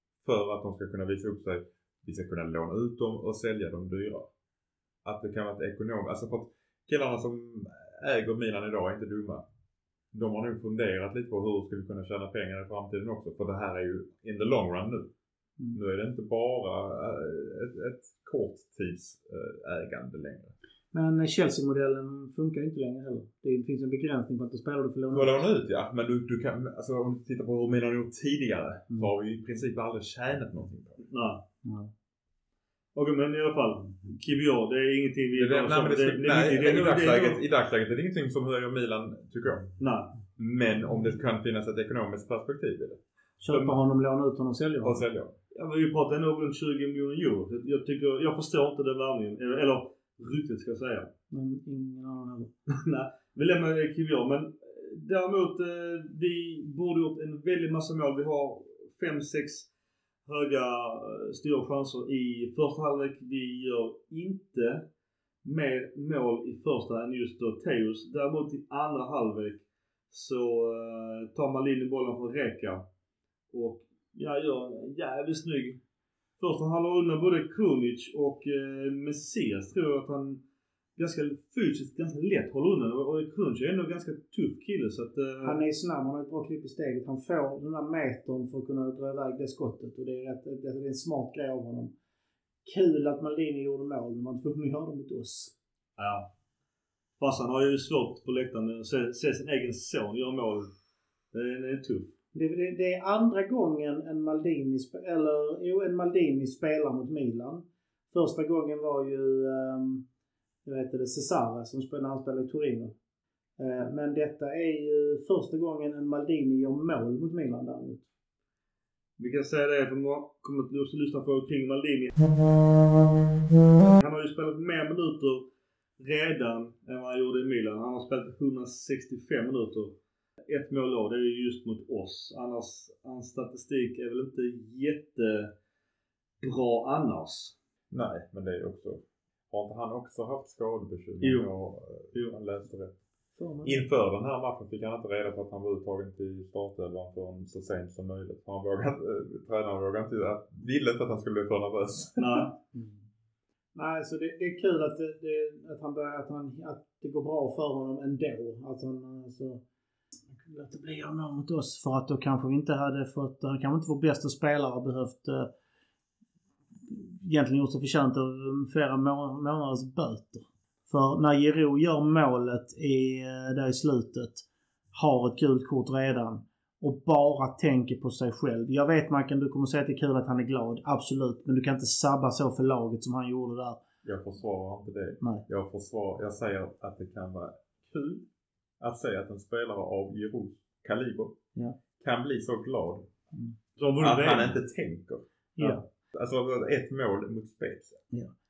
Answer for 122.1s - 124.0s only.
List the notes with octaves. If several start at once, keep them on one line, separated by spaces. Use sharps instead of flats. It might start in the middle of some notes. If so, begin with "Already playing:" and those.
D#3
D#3
E3
G3